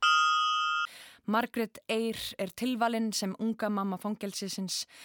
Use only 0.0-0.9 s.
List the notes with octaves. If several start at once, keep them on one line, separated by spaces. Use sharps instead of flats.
D#6 F6 E7 G7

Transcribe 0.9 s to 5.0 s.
Margaret Eyre er tilvalinn sem unga mamma fangelsisins